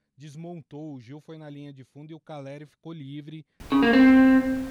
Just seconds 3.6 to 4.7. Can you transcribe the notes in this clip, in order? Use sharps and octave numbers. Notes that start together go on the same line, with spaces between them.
C#3
A#3
C4